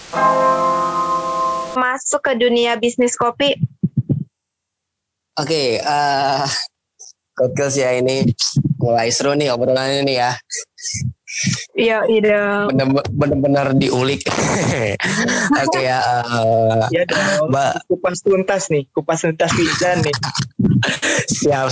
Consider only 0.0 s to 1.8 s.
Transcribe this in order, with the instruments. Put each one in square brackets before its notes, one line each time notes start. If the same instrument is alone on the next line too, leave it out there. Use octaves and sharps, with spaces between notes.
[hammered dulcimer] E3 F3 G#3 C4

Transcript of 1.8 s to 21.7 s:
masuk ke dunia bisnis kopi? Oke, eh gokil sih ya ini mulai seru nih obrolannya nih ya. Iya, iya. Bener-bener diulik. Oke ya, eh, Ya dong, Mbak. kupas tuntas nih, kupas tuntas Wijidan nih. siap